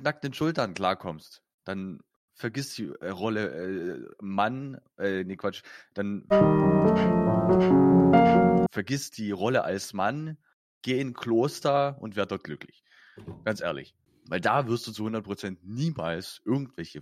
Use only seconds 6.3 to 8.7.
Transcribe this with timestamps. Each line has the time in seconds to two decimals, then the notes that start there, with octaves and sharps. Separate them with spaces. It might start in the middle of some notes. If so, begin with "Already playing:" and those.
Already playing: G3 D#5
6.41 D#3
6.62 F#2
6.84 A3
7.05 F3
7.27 A2
7.49 F#3
7.70 C#3
7.91 F2
8.13 A#3 F5
8.35 F#3